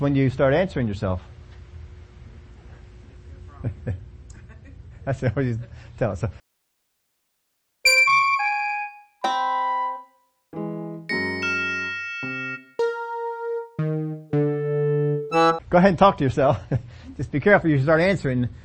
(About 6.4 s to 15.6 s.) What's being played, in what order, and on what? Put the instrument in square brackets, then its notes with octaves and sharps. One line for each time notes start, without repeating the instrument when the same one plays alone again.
[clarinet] C5 [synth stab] D7
[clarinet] C#6
G#5
[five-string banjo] C4 G5 [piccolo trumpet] B5
[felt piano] E3 G#3
[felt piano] F#2 F#3 G#3 [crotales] A#6 C#7
[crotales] F6 E7
[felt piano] C3
[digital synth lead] A#4
D#3
[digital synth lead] D3 [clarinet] A4
[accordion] E3 E6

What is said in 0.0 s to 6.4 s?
when you start answering yourself. That's what to tell us. So